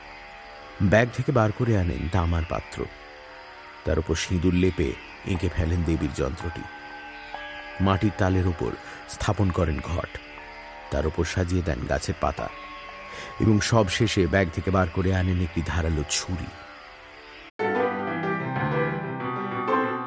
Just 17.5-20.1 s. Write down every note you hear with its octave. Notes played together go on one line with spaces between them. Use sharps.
G2 F#4 A4
B3 G4 B4
G2
G4
E3
G3 G4
C3
D2
E3 G4 B4
G3
C3
B2
G3
B2
C4 A4 C5
B2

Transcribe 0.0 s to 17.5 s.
ব্যাগ থেকে বার করে আনেন তামার পাত্র। তার উপর সিঁদুর লেপে এঁকে ফেলেন দেবীর যন্ত্রটি। মাটির তালের উপর স্থাপন করেন ঘট। তার উপর সাজিয়ে দেন গাছের পাতা। এবং সব শেষে ব্যাগ থেকে বার করে আনেন একটি ধারালো ছুরি।